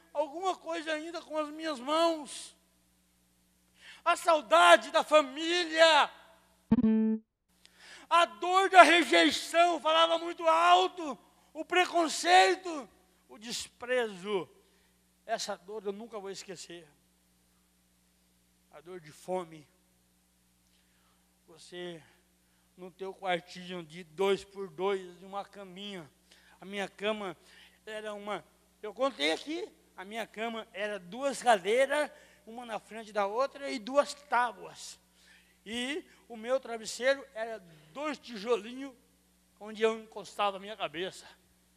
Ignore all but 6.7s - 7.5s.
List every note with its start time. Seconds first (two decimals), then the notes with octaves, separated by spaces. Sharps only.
6.72 A3
6.77 B3
6.83 A3